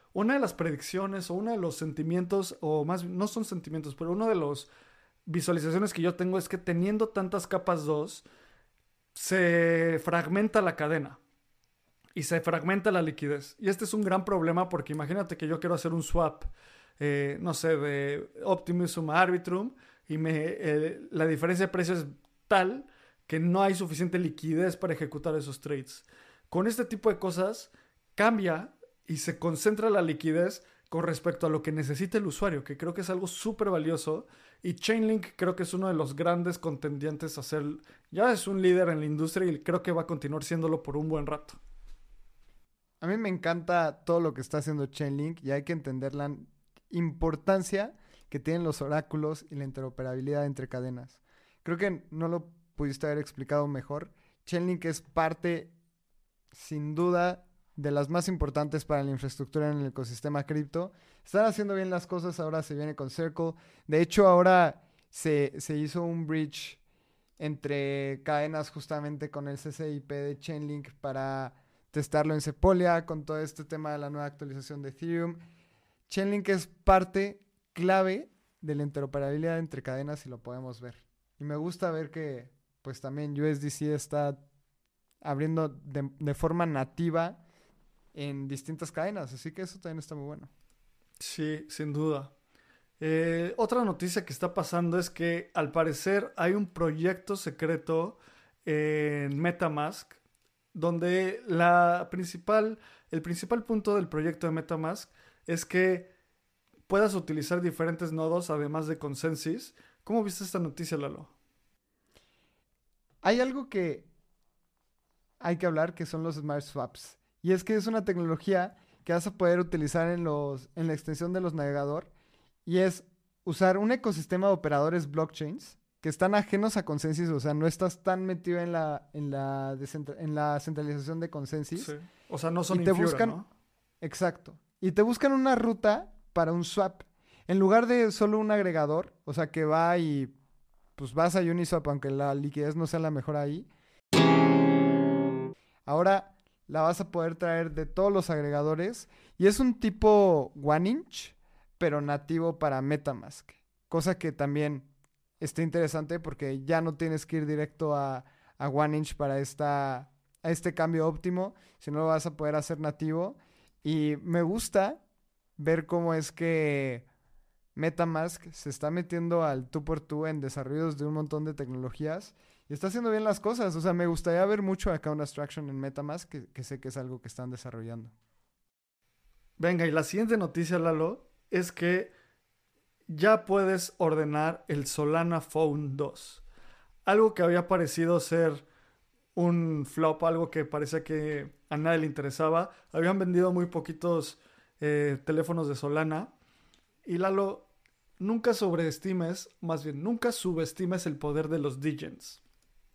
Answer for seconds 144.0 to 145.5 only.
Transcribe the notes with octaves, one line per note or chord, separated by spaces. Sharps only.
C3 E3 G#3 C#4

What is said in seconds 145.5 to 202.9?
Ahora la vas a poder traer de todos los agregadores y es un tipo one inch, pero nativo para MetaMask. Cosa que también está interesante porque ya no tienes que ir directo a, a one inch para esta, este cambio óptimo, sino lo vas a poder hacer nativo. Y me gusta ver cómo es que MetaMask se está metiendo al tú por tú en desarrollos de un montón de tecnologías y está haciendo bien las cosas. O sea, me gustaría ver mucho Account Abstraction en Metamask, que, que sé que es algo que están desarrollando. Venga, y la siguiente noticia, Lalo, es que ya puedes ordenar el Solana Phone 2. Algo que había parecido ser un flop, algo que parecía que a nadie le interesaba. Habían vendido muy poquitos eh, teléfonos de Solana. Y Lalo, nunca sobreestimes, más bien, nunca subestimes el poder de los Digens.